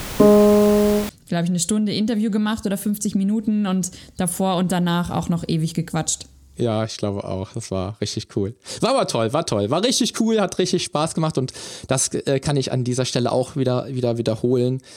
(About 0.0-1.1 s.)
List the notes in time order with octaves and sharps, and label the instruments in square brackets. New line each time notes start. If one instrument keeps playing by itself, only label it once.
[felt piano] G#3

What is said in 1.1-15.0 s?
glaube ich, eine Stunde Interview gemacht oder 50 Minuten und davor und danach auch noch ewig gequatscht. Ja, ich glaube auch. Das war richtig cool. War aber toll, war toll. War richtig cool, hat richtig Spaß gemacht und das äh, kann ich an dieser Stelle auch wieder, wieder wiederholen.